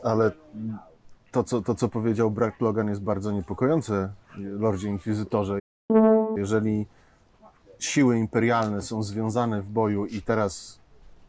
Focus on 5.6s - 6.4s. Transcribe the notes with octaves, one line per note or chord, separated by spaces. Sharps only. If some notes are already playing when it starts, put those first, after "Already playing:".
A3